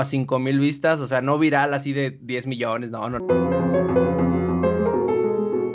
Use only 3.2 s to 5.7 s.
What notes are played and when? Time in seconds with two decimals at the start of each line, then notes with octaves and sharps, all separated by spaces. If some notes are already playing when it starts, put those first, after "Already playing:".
Already playing: F#3
3.29 F2 B4
3.44 C#3
3.52 C5
3.59 F2
3.74 F#3 C#5
3.89 F2
3.96 B4
4.04 C#3
4.19 F2
4.33 F#3
4.49 F2
4.63 G#3 C5
4.78 G#3
4.86 A#4
4.93 B2
5.08 B2 A4
5.23 G#3
5.37 G#3
5.52 B2